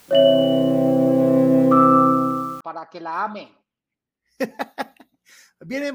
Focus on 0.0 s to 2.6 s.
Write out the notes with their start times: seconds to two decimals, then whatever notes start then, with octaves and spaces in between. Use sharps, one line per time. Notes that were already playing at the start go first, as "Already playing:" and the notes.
0.11 C3 E3 C4 C#5 E5 F#7
1.71 D6 E6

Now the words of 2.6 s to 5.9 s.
para que la ame. Viene,